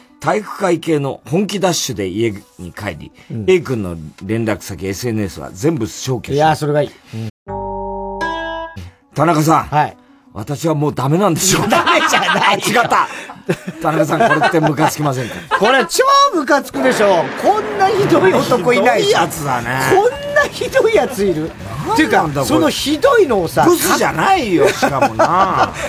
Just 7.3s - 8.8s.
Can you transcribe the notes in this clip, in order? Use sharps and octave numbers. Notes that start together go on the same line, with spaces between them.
G1 G3 G#5 A#5
E4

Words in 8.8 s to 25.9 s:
田中さん。はい。私はもうダメなんですよ。ダメじゃない違った。田中さん、これってムカつきませんか？これ超ムカつくでしょ。こんなひどい男いないひどいやつだねこんなひどいやついる。っていうか、そのひどいのをさ、ブスじゃないよ、しかもな。